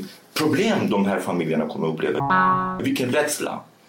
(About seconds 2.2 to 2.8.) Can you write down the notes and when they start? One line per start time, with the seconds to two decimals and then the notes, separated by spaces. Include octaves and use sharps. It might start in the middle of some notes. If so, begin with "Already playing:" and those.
Already playing: C#3
2.30 F#3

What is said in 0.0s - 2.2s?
problem de här familjerna kommer att uppleva.